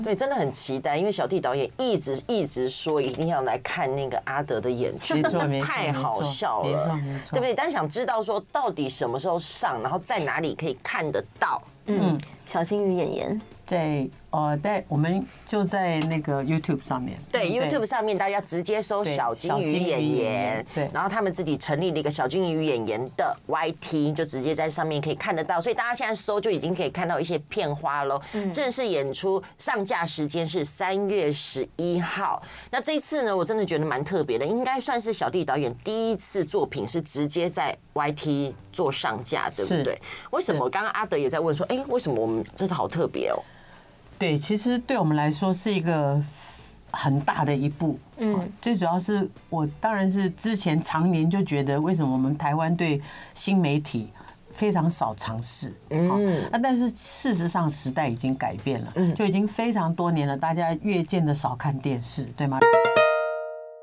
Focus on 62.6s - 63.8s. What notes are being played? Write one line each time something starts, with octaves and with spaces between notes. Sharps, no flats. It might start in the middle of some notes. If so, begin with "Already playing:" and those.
A#4
E5
F5
D#5